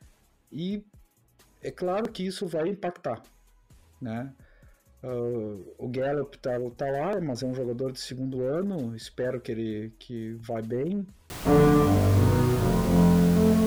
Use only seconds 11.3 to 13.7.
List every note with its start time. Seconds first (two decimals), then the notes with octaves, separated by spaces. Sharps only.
11.46 F1 D3
11.84 G1 G2
12.17 B2 D#3
12.57 F1 F2
12.88 F2
13.35 A3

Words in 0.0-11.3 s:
E é claro que isso vai impactar, né? Uh, o Gallup tá, tá lá, mas é um jogador de segundo ano, espero que ele que vai bem.